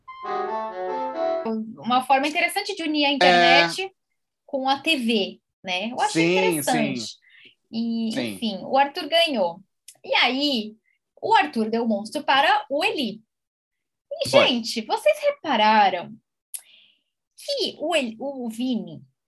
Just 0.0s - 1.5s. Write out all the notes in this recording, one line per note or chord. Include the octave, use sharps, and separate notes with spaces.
C6
G#3 F#4 G4
A3 A4
F#3
C4 A4
E4 F#4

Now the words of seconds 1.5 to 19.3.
Uma forma interessante de unir a internet com a TV, né? Eu achei Sim, interessante. E, Sim. enfim, o Arthur ganhou. E aí, o Arthur deu o monstro para o Eli. E, Foi. gente, vocês repararam que o, El- o Vini